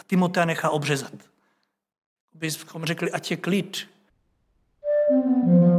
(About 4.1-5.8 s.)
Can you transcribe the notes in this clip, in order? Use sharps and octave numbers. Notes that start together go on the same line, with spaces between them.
D5
C4
B3
F3
F3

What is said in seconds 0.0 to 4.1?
Timotea nechá obřezat. Bychom řekli, ať je klid,